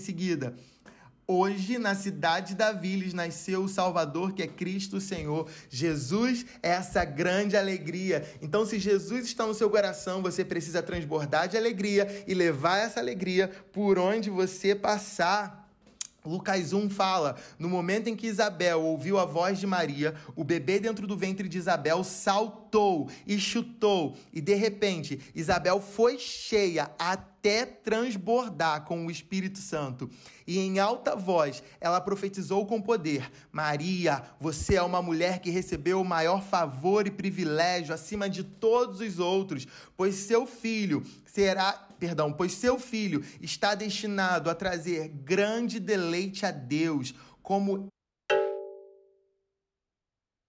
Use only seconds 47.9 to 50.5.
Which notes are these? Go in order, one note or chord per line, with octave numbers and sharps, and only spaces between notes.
G4 A4 C5 D5 G#5